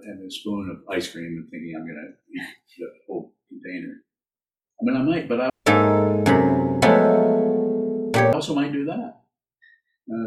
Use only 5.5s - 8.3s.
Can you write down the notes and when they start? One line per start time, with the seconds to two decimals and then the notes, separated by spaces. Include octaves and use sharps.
5.66 G#2 A#3 D#4 A4 E5
6.26 F#2 C3 B5
6.82 F3 F#3 G#3 A3 B3 A4
8.14 A#2 G4 C#5